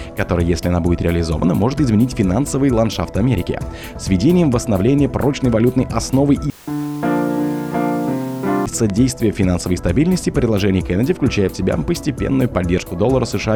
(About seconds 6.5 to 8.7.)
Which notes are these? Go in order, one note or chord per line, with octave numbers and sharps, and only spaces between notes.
D3
F3 A#3 D4
D3
F3 A#3 D4
C3
G3 D4 F4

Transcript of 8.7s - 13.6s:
содействия финансовой стабильности предложение Кеннеди включает в себя постепенную поддержку доллара США